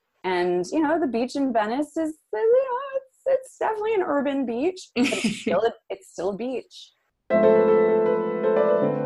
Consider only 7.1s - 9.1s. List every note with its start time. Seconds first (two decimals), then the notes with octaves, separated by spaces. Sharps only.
7.30 G#2 F3 A3 C4 C5 E5
7.43 A4 C5
7.55 B4
7.68 A4
7.88 A4
8.06 B4
8.43 A4 C5
8.56 B4 D5
8.69 B4
8.82 D3 A3 C4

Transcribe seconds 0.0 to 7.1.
And, you know, the beach in Venice is, you know, it's, definitely an urban beach, it's still, a, it's still a beach.